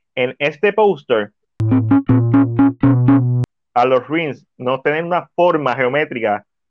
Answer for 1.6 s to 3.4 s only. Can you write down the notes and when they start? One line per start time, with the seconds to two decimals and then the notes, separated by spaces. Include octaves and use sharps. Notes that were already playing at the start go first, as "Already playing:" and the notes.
Already playing: A2
1.71 C4
1.91 C#4
2.09 A#2 C4
2.34 C#4
2.59 C#4
2.83 B2 C#4
3.08 C#4